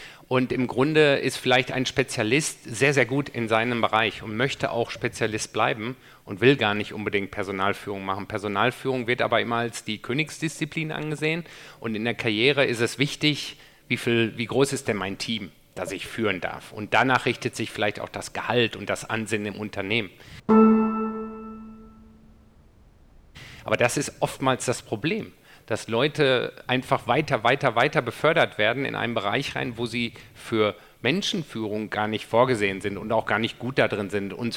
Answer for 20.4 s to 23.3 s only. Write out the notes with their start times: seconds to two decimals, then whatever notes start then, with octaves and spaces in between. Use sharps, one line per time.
20.49 A3 A4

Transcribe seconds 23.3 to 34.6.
Aber das ist oftmals das Problem, dass Leute einfach weiter, weiter, weiter befördert werden in einen Bereich rein, wo sie für Menschenführung gar nicht vorgesehen sind und auch gar nicht gut da drin sind und es